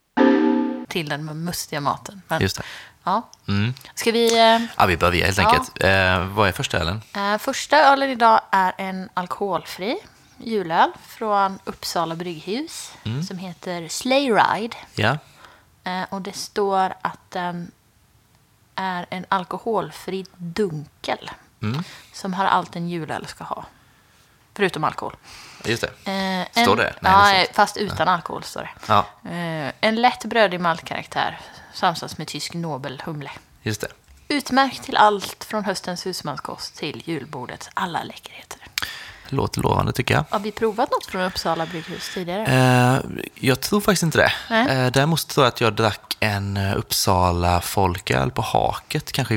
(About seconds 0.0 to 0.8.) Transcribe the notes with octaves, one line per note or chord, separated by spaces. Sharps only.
B3 C#4 D#4 G4 A4 C5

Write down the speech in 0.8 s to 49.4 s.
Till den mustiga maten. Men, Just det. Ja. Mm. Ska vi... Eh, Ja, vi börjar helt Ja. enkelt. Eh, vad är första ölen? Eh, första ölen idag är en alkoholfri julöl från Uppsala brygghus Mm. som heter Sleigh Ride. Ja, Eh, och det står att den är en alkoholfri dunkel Mm. som har allt en julöl ska ha. Förutom alkohol. just det. Eh, Står en, det? Nej, ja, står fast utan alkohol står det. Ja, Eh, en lätt brödig maltkaraktär samsas med tysk nobelhumle. just det. Utmärkt till allt från höstens husmanskost till julbordets alla läckerheter. Låter lovande tycker jag. Har vi provat något från Uppsala brygghus tidigare? Eh, jag tror faktiskt inte det. Eh, däremot tror jag att jag drack en eh, Uppsala folköl på haket, kanske i